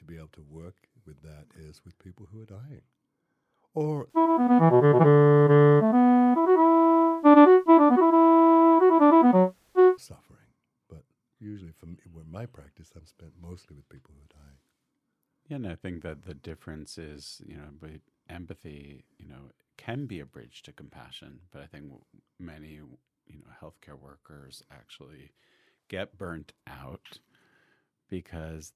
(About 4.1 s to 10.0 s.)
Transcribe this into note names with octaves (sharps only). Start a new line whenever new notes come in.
E4
E4
B3
B3
E3
B2
D3
B2
E3
D3
D3
A3
B3
E4
F#4
E4
D4
D4
F#4
E4
D4
B3
F#4
E4
E4
F#4
E4
D4
E4
B3
F#3
F#4